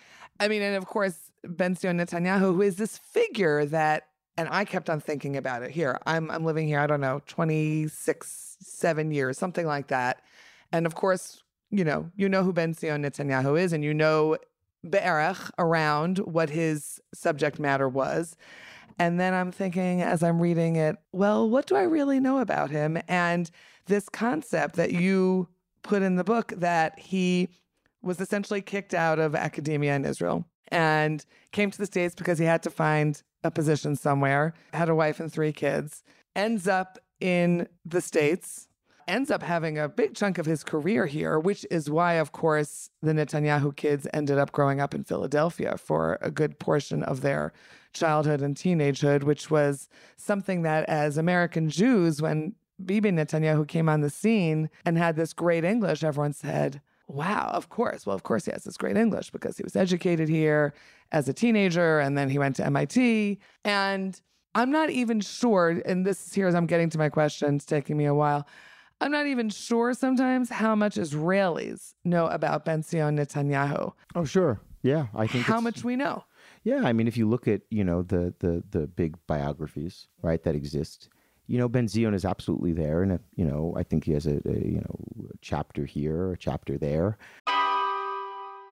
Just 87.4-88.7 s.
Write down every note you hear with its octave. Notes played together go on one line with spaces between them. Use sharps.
G4 B5 D#6